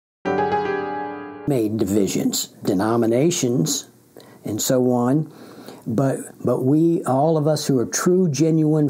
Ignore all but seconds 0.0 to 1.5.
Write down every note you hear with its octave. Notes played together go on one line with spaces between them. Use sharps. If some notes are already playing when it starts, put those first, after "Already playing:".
G2 D3 F#3 G4
G#4
G#4
G4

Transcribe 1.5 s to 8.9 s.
made divisions, denominations, and so on. But, but we, all of us who are true, genuine